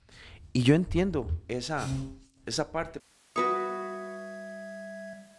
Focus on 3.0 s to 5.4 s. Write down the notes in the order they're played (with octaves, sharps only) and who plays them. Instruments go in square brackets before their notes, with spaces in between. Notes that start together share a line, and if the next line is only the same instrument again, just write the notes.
[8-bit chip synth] G3 E5 G#6 [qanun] F#4 B4 C#6 [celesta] D#6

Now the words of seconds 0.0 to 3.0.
Y yo entiendo esa, esa parte.